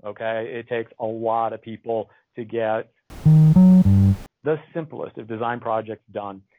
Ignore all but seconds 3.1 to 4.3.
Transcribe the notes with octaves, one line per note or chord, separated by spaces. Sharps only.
D#3
F#3
G2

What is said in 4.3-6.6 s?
the simplest of design projects done.